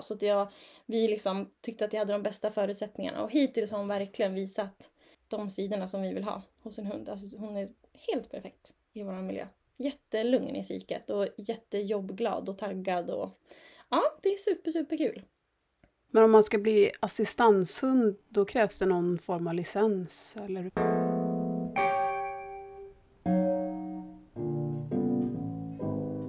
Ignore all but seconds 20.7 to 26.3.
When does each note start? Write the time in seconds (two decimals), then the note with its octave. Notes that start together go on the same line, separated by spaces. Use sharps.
20.77 F3 G#3 A3 B3
21.76 G4 C#5 G5
23.26 F#3 D#4 C#5 F5
24.36 A#2 D3
24.91 A#2 C#3 G3 B3 F4 A4
25.34 A1
25.79 G#1 G4 B4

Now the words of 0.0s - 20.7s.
Så att jag, vi liksom tyckte att jag hade de bästa förutsättningarna och hittills har hon verkligen visat de sidorna som vi vill ha hos en hund. Alltså hon är helt perfekt i vår miljö. Jättelugn i psyket och jättejobbglad och taggad och ja, det är super, super kul. men om man ska bli assistanshund, då krävs det någon form av licens, eller hur